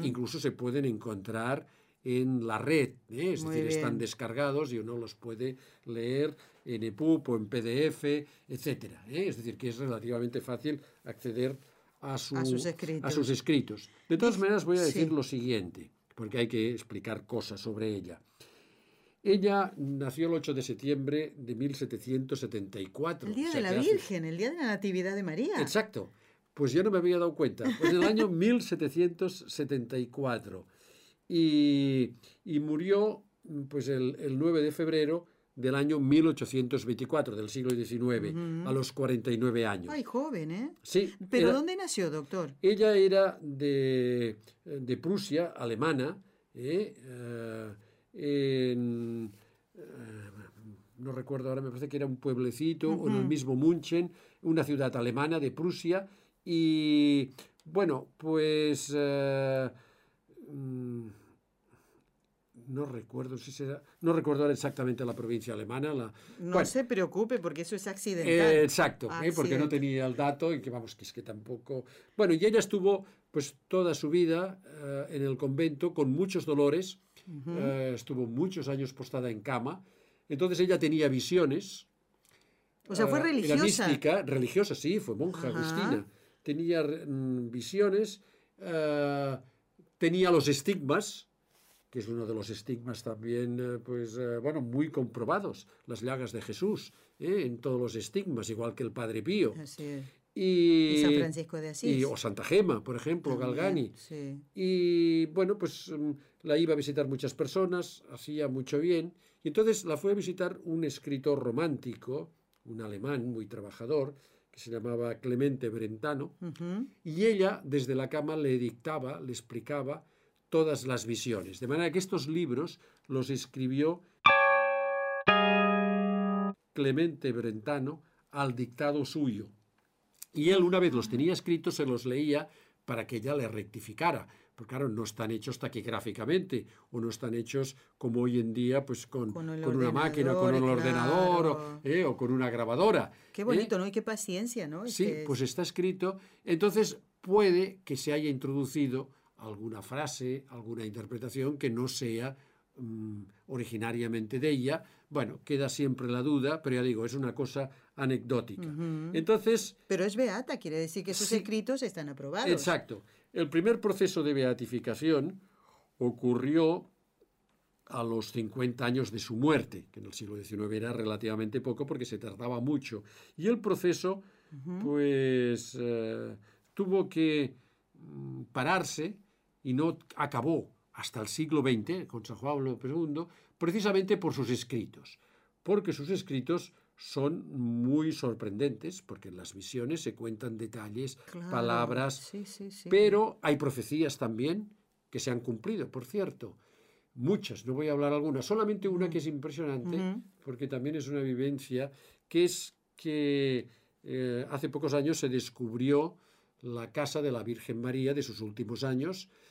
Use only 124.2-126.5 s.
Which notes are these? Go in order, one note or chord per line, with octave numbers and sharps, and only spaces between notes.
C#5 G5 A5 C#6 D6
G3 G#4 D#5 F5 G#5